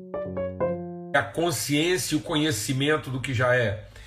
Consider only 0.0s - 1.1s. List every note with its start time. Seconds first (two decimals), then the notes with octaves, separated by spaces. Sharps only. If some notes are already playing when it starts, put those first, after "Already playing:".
Already playing: F#3
0.14 D5
0.25 F#2
0.37 C#5
0.60 F3 C5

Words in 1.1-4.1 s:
a consciência e o conhecimento do que já é.